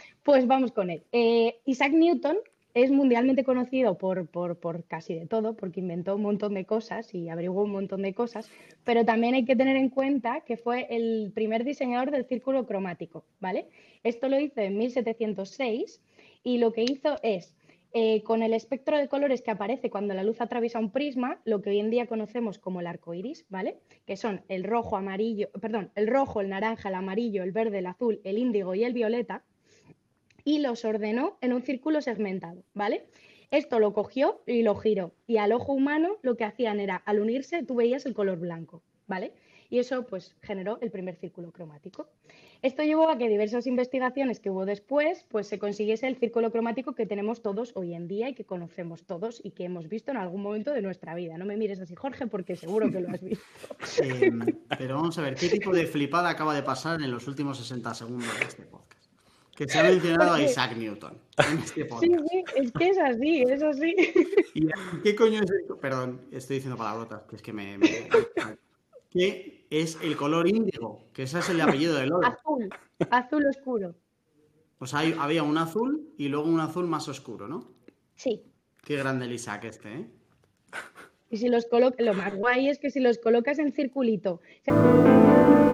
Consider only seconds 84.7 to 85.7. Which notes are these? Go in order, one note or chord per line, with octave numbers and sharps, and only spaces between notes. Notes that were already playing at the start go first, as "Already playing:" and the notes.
Already playing: A2 E3 B3 D4
B3
A3 C4
B3 D4
B3 D4